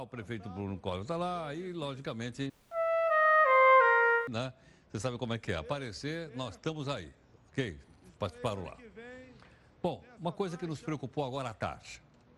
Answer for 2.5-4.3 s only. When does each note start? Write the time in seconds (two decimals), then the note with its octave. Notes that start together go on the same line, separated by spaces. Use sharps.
2.74 E5
3.10 D#5
3.45 C5
3.81 A#4